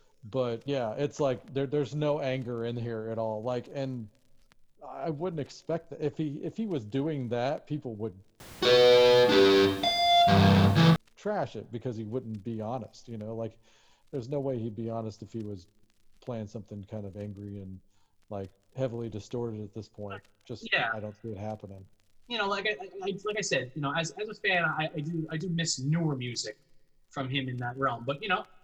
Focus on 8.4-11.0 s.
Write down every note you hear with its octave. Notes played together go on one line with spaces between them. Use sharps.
F#4 B4
D4 G4
F5
E2 G2
C#2 E3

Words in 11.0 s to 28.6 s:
trash it because he wouldn't be honest. You know, like there's no way he'd be honest if he was playing something kind of angry and like heavily distorted at this point. Just Yeah. I don't see it happening. you know, like I, I like I said, you know, as, as a fan, I, I do I do miss newer music from him in that realm. But you know,